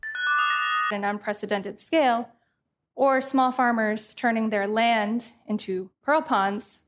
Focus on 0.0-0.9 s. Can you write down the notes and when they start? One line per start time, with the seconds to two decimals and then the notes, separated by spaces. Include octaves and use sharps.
0.03 A6
0.15 F#6
0.27 D6
0.39 D#6
0.50 A#6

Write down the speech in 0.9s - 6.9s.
an unprecedented scale, or small farmers turning their land into pearl ponds,